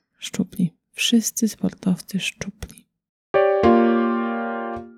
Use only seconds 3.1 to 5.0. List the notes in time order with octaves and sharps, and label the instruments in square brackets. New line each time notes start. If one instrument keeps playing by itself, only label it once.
[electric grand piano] G4 C#5 D5
[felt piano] A#3 F4